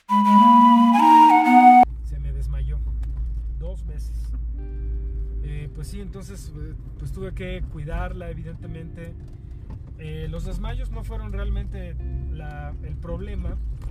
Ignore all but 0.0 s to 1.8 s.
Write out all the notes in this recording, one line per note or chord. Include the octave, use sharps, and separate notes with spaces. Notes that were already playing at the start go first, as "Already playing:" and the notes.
G#3 B5
G#3 B5
A#3
G#5
D#4 A#5
F#5
B3 F#5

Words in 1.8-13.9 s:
se me desmayó dos veces. Eh, pues sí entonces eh, pues tuve que cuidarla evidentemente. Los desmayos no fueron realmente el problema.